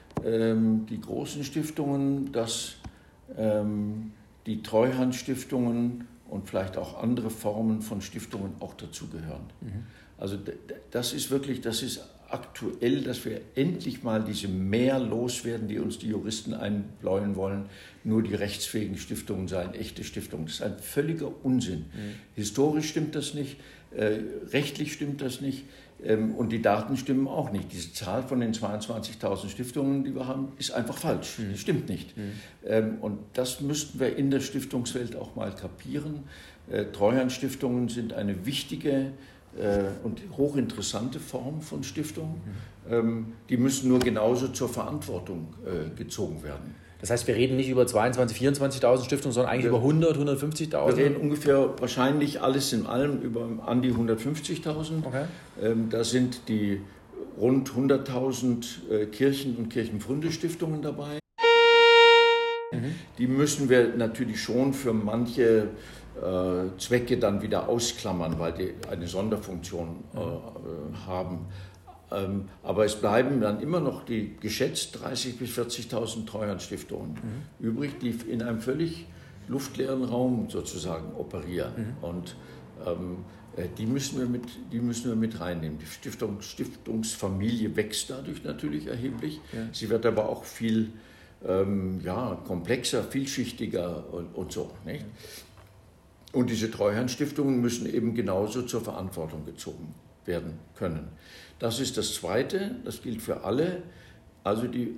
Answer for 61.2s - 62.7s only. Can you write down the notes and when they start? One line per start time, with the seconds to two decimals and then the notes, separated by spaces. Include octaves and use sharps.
61.41 A#4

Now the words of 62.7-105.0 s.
Mhm. Die müssen wir natürlich schon für manche äh, Zwecke dann wieder ausklammern, weil die eine Sonderfunktion äh, äh haben. Ähm, aber es bleiben dann immer noch die geschätzt 30.000 bis 40.000 Treuhandstiftungen mhm. übrig, die in einem völlig luftleeren Raum sozusagen operieren. Mhm. Und ähm, äh, die, müssen wir mit, die müssen wir mit reinnehmen. Die Stiftung, Stiftungsfamilie wächst dadurch natürlich erheblich. Ja. Sie wird aber auch viel ähm, ja, komplexer, vielschichtiger und, und so. Nicht? Und diese Treuhandstiftungen müssen eben genauso zur Verantwortung gezogen werden können. Das ist das Zweite, das gilt für alle. Also die